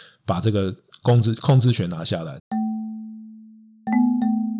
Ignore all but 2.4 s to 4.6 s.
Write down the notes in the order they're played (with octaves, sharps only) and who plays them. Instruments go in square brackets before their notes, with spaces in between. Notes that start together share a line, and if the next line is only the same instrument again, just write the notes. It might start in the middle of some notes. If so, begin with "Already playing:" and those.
[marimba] A3
A3
B3
A3